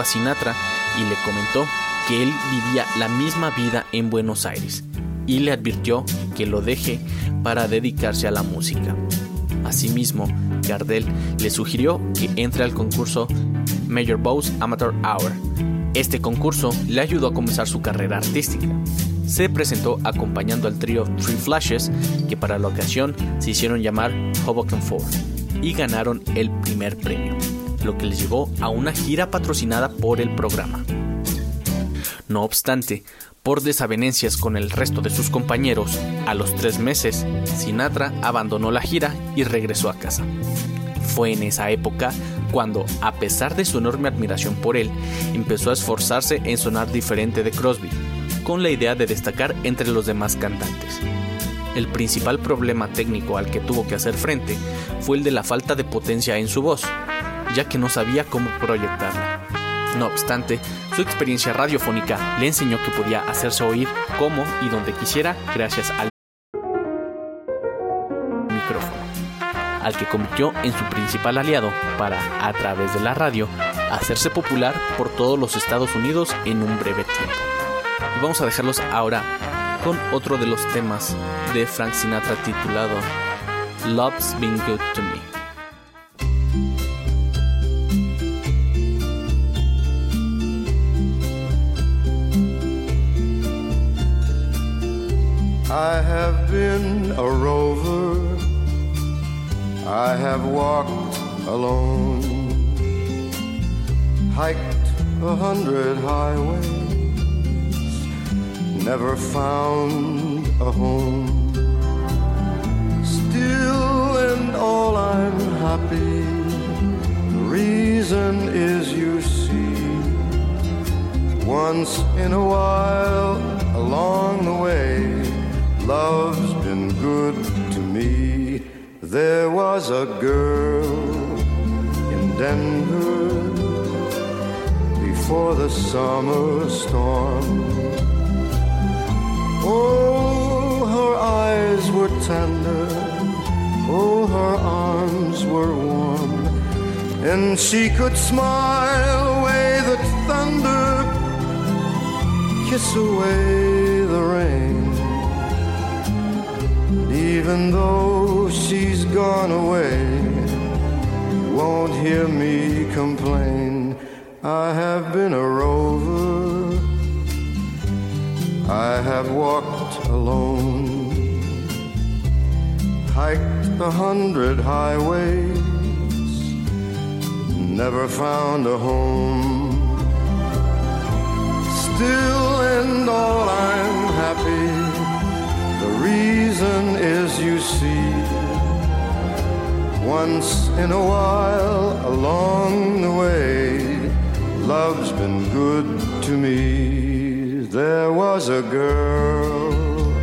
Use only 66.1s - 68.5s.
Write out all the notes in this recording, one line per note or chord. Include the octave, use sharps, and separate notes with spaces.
G#4
F#4
F4
D#4
C5
A#4
F#4
F#4
A#4
C#4
C4
A#3